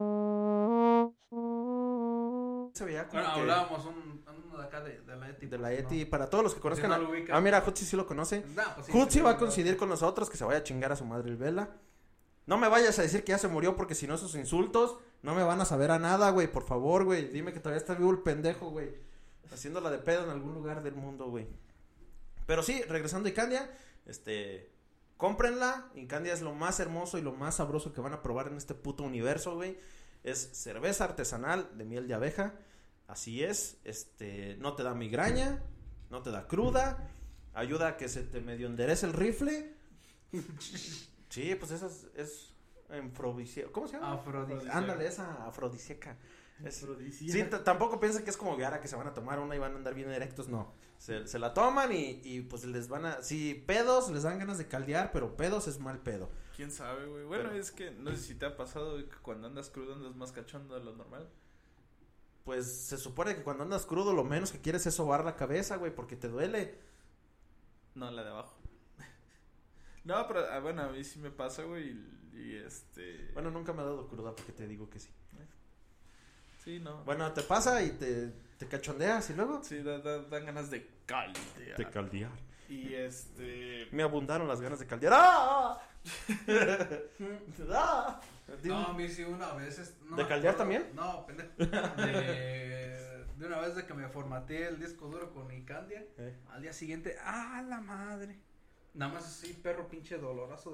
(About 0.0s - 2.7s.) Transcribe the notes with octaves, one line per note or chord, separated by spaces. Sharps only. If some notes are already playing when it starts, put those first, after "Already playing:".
Already playing: G#3
A#3
A#3
B3
A#3
B3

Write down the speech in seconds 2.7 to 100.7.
se veía como Bueno, que... hablábamos un, uno de acá de, de la ETI. De la ETI. no. Para todos los que conozcan. no a- lo ubican. Ah, mira, Jutsi sí lo conoce. Nah, pues sí, Jutsi sí, va a coincidir con nosotros, que se vaya a chingar a su madre el Vela. No me vayas a decir que ya se murió porque si no esos insultos no me van a saber a nada, güey. Por favor, güey. Dime que todavía está vivo el pendejo, güey. Haciéndola de pedo en algún lugar del mundo, güey. Pero sí, regresando a Icandia, este... Cómprenla. Icandia es lo más hermoso y lo más sabroso que van a probar en este puto universo, güey. Es cerveza artesanal de miel de abeja. Así es. Este... No te da migraña. No te da cruda. Ayuda a que se te medio enderece el rifle. Sí, pues esa es, es. ¿Cómo se llama? Afrodisíaca. Ándale, esa afrodisíaca. Es- sí, tampoco piensen que es como Viara que se van a tomar una y van a andar bien erectos, no. Se, se la toman y, y pues les van a... Sí, pedos, les dan ganas de caldear, pero pedos es mal pedo. ¿Quién sabe, güey? Bueno, Pero- es que no sé si te ha pasado que cuando andas crudo andas más cachondo de lo normal. pues se supone que cuando andas crudo lo menos que quieres es sobar la cabeza, güey, porque te duele. No, la de abajo. No, pero ah, bueno, a mí sí me pasa, güey. Y, y, este. Bueno, nunca me ha dado cruda porque te digo que sí. Sí, no. Bueno, te pasa y te, te cachondeas y luego Sí, da- da- dan ganas de caldear. te caldear. Y este. Me abundaron las ganas de caldear. ¡Ah! ¡Ah! No, a mí sí una vez. es- no ¿De me caldear también? No, pendejo. De, de una vez de que me formateé el disco duro con Icandia. Eh. Al día siguiente, ¡ah, la madre! Nada más así, perro pinche dolorazo